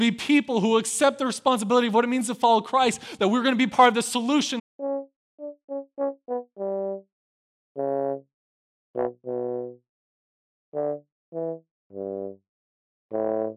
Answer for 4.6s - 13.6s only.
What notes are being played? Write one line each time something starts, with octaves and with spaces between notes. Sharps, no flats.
C#4
D4
C#4
C#4
B3
G3
C#3
B2
B2
D3
E3
G2
A2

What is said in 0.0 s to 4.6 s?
be people who accept the responsibility of what it means to follow Christ, that we're going to be part of the solution,